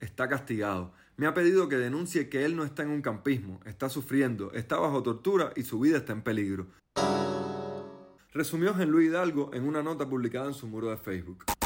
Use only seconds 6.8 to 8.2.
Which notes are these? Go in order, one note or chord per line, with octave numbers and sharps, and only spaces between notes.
G2 C#3 F#3 E4 A#4 D#6